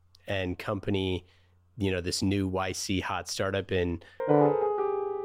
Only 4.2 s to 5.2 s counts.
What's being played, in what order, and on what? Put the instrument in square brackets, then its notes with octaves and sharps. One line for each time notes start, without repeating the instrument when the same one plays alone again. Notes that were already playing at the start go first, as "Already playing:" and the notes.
Already playing: [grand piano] A#4 C5
[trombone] D3 [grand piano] B4
[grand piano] G#4
A4
G#4
G4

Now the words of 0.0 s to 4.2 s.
and company, you know, this new YC hot startup in